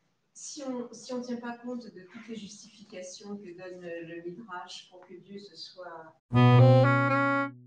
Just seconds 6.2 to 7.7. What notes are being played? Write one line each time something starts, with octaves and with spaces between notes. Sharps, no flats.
B2 B3
C4
C#4
C#4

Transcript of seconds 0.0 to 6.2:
si on si on tient pas compte de toutes les justifications que donne le Midrash pour que Dieu se soit